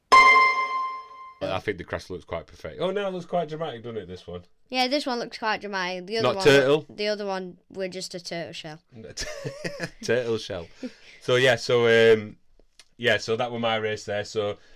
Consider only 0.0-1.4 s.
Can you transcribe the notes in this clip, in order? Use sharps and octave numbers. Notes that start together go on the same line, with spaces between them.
C6